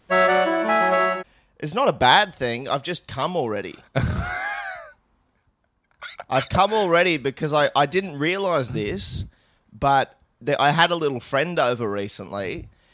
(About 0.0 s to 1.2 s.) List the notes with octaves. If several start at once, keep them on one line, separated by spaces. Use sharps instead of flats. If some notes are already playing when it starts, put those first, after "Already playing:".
F#3 C#5 E5
F#3 D5 F#5
E4
A3
E5 G#5
F#3
C#5 E5
F#3